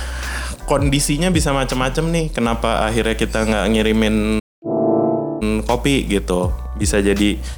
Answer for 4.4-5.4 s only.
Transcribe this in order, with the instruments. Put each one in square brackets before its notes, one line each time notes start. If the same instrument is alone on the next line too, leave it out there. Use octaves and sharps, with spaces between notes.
[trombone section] A1 A#2 D3 E4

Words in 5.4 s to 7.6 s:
kopi gitu? Bisa jadi